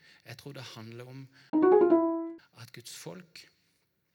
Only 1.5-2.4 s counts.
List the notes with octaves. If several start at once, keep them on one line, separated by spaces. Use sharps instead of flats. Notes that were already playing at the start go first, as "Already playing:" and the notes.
D#4
F#4
G#4
F4
E4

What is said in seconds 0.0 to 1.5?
Jeg tror det handler om